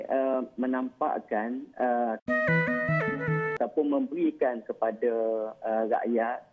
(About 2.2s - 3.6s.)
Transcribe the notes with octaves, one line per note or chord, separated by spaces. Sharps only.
B3 D#5
E3 B4
B3 D#5
D#3 E5
A4
A3
C#4
B4
D#3 A4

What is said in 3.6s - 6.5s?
ataupun memberikan kepada uh, rakyat